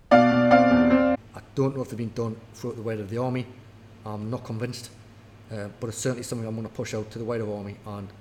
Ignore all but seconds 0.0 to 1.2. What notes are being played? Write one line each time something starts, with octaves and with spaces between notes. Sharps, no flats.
B2 D5 F5
B2
C4 D5 F5
E2
C4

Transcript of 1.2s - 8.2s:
I don't know if they've been done throughout the wider of the army. I'm not convinced, uh, but it's certainly something I'm going to push out to the wider army, and,